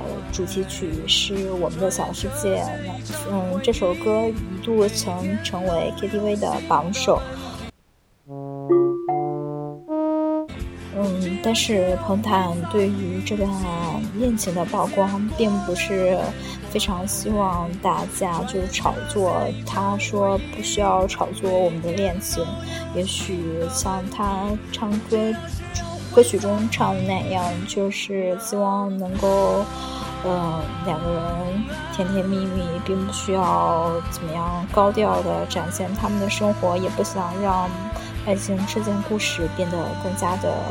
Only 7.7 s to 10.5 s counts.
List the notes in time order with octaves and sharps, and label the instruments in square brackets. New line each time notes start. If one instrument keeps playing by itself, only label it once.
[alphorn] C#3
[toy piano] F4 F#4 D6
[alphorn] D3 [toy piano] F#5 B5
[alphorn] D#4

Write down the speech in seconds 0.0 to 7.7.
主题曲是我们的小世界。嗯，这首歌一度曾成为 KTV 的榜首。